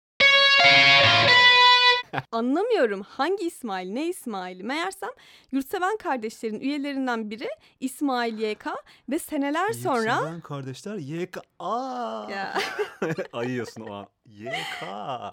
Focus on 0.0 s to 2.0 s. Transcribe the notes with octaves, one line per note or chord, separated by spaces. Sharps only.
C#5
C#5 F5
A2 F4
B4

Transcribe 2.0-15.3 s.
Anlamıyorum hangi İsmail ne İsmail'i meğersem yurtseven kardeşlerin üyelerinden biri İsmail YK ve seneler sonra... Yurtseven kardeşler YK. Ayıyorsun o an. YK.